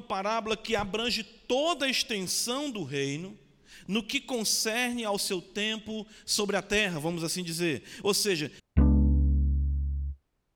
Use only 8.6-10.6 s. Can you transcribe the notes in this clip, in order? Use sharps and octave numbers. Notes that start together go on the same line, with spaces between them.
C#2 G#3 B3 D4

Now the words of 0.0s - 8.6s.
parábola que abrange toda a extensão do reino, no que concerne ao seu tempo sobre a terra, vamos assim dizer. Ou seja,